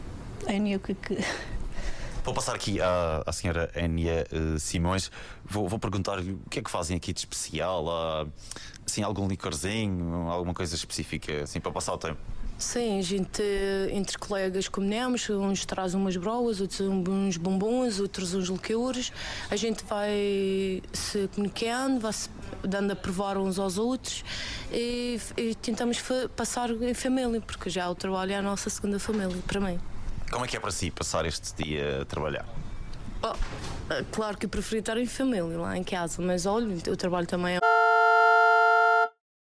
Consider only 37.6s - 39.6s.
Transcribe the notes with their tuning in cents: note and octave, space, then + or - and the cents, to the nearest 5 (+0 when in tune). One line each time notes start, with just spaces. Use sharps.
A4 +25 F5 +0